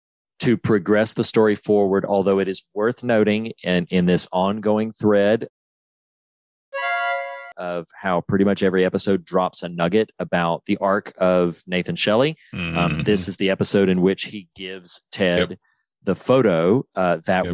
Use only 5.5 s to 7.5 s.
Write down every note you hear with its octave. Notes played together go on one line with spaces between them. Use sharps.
C#5 F5 B5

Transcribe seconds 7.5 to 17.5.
of how pretty much every episode drops a nugget about the arc of Nathan Shelley. Um, Mhm. this is the episode in which he gives Ted Yep. the photo uh, that Yep.